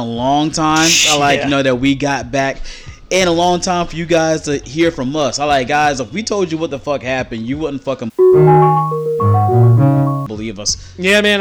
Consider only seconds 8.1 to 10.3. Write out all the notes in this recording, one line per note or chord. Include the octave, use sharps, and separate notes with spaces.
F#4
D#3 F#4
G#5
C#6
C#6
A#4
A#4
G#2 C#6
F#5
A#2 F#4
C#6
C#3 D#4
D#5
C#6